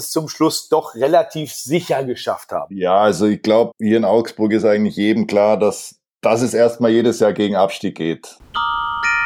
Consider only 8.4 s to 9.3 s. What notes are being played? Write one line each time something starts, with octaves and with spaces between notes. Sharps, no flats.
A#5 D6 D#6 F6 F#7 G7
F6 A6 A#6 D7 D#7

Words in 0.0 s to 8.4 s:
es zum Schluss doch relativ sicher geschafft haben? Ja, also ich glaube, hier in Augsburg ist eigentlich jedem klar, dass dass es erstmal jedes Jahr gegen Abstieg geht.